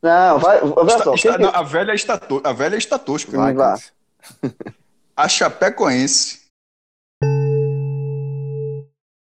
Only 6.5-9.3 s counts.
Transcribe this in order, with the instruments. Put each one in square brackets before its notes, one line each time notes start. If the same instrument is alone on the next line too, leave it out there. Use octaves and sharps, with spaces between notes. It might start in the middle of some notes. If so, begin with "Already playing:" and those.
[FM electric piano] C#3 A4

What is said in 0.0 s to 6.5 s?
Não, vai. Está, só, está, não, a velha está, a velha está tosca. Vai, vai. A Chapecoense.